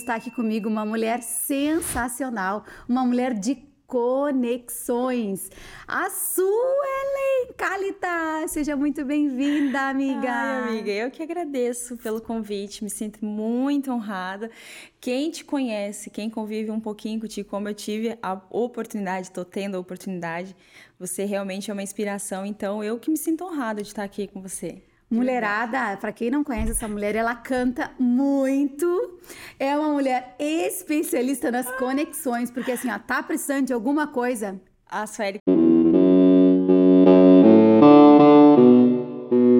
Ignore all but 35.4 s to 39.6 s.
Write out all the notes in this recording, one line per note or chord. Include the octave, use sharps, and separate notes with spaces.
F#2
E2
E2
F#2
F#2
F#2
A2
D3
D3
B2
B2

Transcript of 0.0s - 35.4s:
está aqui comigo uma mulher sensacional, uma mulher de conexões. A Suelen Calita, seja muito bem-vinda, amiga. Ai, amiga, eu que agradeço pelo convite, me sinto muito honrada. Quem te conhece, quem convive um pouquinho contigo, como eu tive a oportunidade, estou tendo a oportunidade, você realmente é uma inspiração, então eu que me sinto honrada de estar aqui com você. Mulherada, para quem não conhece essa mulher, ela canta muito. É uma mulher especialista nas conexões, porque assim, ó, tá precisando de alguma coisa, a Sueli